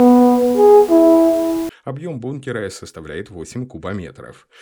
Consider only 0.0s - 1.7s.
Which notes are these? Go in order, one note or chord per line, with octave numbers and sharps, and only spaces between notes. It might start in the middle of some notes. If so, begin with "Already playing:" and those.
Already playing: B3
G#4
E4